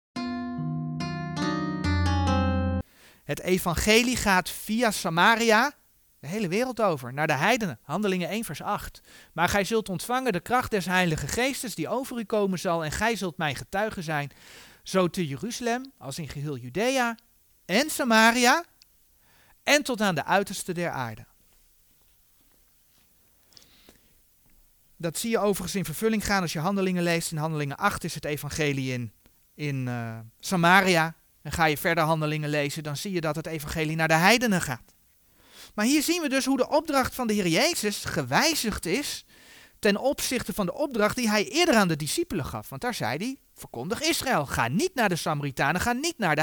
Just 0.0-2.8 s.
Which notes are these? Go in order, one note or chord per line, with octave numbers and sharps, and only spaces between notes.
B3 F4
D#3
F#3 F4
D4
F#3 D#4
F2 D4
C#4
G3 C4